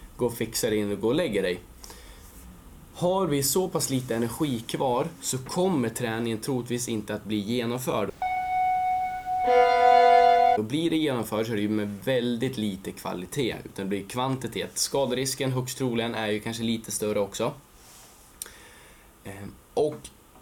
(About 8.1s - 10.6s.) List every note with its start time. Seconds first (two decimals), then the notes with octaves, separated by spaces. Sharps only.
8.22 F#5
9.45 B3 F5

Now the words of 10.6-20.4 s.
och blir det genomförd så är det ju med väldigt lite kvalitet utan det blir kvantitet. Skaderisken högst troligen är ju kanske lite större också. Ehm, och